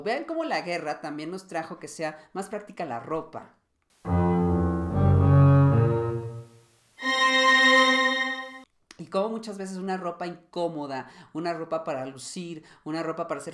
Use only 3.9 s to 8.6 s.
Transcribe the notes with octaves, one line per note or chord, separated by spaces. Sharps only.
F2
E2
F#1 G3
C#3
A#2
C4 C6 A#6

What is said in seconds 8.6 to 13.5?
Y como muchas veces una ropa incómoda, una ropa para lucir, una ropa para ser